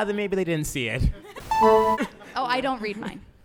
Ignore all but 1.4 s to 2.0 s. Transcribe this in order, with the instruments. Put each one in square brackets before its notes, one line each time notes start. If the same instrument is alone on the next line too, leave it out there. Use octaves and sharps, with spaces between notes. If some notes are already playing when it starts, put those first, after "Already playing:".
[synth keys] A5
[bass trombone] A3 [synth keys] B5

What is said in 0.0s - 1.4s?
then maybe they didn't see it."